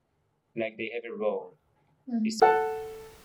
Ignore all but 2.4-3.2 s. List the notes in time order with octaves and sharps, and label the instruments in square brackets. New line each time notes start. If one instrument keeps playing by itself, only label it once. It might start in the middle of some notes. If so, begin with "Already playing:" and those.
[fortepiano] A4 F#5 A5